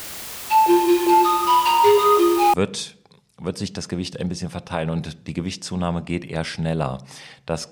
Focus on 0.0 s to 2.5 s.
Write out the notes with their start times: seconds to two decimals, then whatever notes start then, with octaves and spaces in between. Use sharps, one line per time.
0.50 A5
0.67 F4
0.88 F4
1.08 A5
1.24 D#6
1.47 B5
1.65 A#5
1.83 G#4
1.99 D#6
2.18 F4
2.37 G#5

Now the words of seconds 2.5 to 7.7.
wird wird sich das Gewicht ein bisschen verteilen und die Gewichtszunahme geht eher schneller. Das